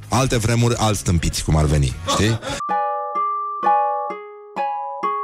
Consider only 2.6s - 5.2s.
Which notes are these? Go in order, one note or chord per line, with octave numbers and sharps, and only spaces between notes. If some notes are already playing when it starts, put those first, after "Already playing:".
Already playing: D6
B4 D5 G#5
G#4 D6
B4 D5 G#5 C#6
G#4
C#5 G#5 B5
G#4 C#6